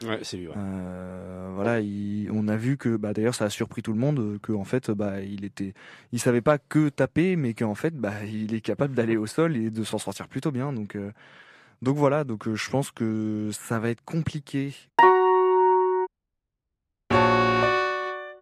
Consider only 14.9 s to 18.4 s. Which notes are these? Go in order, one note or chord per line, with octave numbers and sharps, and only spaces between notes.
F#4 A#5
A#1 F#4 C#5 A5
D5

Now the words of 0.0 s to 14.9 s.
Ouais, c'est lui. Ouais. euh, voilà il, on a vu que bah d'ailleurs ça a surpris tout le monde euh, que en fait bah il était il savait pas que taper mais qu'en fait bah il est capable d'aller au sol et de s'en sortir plutôt bien donc euh, donc voilà donc euh, je pense que ça va être compliqué